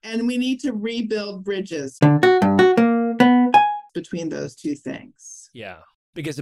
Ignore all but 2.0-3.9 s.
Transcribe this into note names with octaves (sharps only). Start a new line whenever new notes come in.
D3
F#4
G2
F#4
A#3
B3
G#5